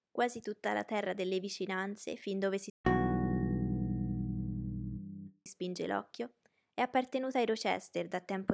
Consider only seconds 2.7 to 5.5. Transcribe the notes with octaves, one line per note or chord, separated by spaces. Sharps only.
B1 G2 E3 F#4